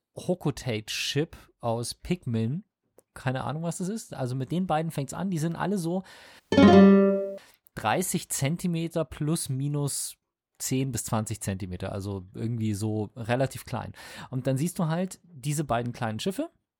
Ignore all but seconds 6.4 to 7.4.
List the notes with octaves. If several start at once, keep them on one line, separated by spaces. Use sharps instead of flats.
A4
C#4
G#3
F4
G3